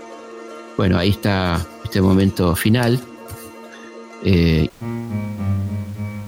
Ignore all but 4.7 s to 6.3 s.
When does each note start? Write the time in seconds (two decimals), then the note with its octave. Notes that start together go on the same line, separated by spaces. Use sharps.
4.81 A#2
5.10 G#2
5.38 G2
5.67 G#2
5.95 G#2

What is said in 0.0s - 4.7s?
Bueno, ahí está este momento final. Eh,